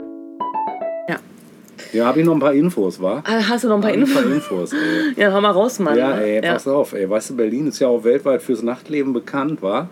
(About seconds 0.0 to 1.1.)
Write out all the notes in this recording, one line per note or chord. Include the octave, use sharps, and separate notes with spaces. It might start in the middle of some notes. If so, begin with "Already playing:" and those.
Already playing: C#4 E4 A4
B5
A5
F#5
E5